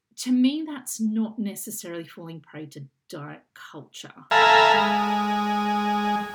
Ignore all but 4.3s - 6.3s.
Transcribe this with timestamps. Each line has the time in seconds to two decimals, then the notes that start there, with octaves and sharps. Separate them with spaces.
4.31 A4 E5 F5 G#5 A#5 B5
4.74 G#3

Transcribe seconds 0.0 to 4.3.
to me, that's not necessarily falling prey to diet culture.